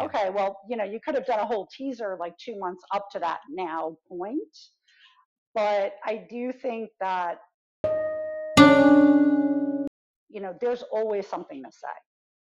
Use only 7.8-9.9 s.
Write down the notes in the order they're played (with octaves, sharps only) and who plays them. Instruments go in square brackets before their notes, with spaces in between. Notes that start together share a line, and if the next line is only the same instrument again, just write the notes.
[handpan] D#5
[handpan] C#4 [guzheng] D4